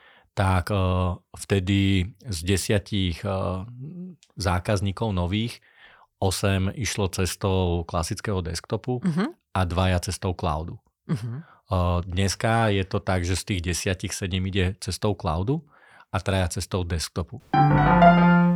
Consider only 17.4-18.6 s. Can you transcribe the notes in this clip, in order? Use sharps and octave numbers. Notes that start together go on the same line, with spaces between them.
D3 G5
G#1
F#5
F3
F3 F5
F3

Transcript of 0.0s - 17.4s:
tak vtedy z desiatich zákazníkov nových 8 išlo cestou klasického desktopu uh-huh. a dvaja cestou cloudu. Uh-huh. Dneska je to tak, že z tých desiatich sedem ide cestou cloudu a traja cestou desktopu.